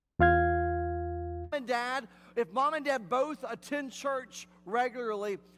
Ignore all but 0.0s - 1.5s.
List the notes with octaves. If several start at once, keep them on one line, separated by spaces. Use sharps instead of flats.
E2 F4 F5 G#6